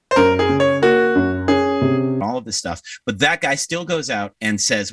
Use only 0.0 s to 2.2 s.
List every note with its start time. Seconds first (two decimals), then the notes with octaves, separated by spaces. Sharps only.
0.11 C5
0.16 F#2 A#4
0.39 G#4
0.49 C#3
0.60 C#5
0.82 A#3 F#4
1.15 F#2
1.48 C#4 G#4
1.81 C3